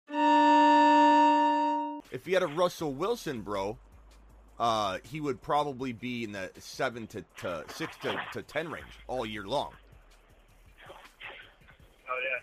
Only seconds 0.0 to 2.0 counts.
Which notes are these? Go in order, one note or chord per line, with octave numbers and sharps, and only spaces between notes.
D4 A#5